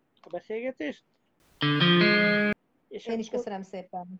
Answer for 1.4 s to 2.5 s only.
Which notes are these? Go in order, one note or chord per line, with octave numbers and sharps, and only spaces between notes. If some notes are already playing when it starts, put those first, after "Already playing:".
D3
F3
G#3